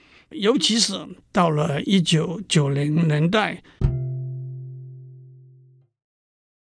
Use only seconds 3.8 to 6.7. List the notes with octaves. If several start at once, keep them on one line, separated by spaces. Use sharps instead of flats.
C3 F4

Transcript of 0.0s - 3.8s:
尤其是到了一九九零年代，